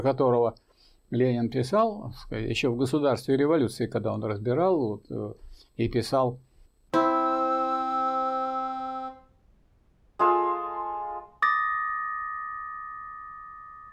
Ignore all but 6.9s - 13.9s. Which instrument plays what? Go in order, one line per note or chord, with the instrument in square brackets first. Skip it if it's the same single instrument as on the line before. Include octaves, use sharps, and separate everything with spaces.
[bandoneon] C4 [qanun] E4 [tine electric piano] C5 [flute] E6
[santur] G#3 F4 A4 C6
[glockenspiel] D6 D#6 A6 A#6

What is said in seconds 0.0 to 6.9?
которого Ленин писал еще в государстве революции, когда он разбирал вот, э, и писал э,